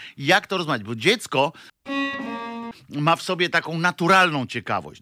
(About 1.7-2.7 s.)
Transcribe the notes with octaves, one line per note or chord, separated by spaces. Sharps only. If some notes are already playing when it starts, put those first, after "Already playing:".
C#4
A#3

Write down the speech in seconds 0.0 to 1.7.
Jak to rozmawiać? Bo dziecko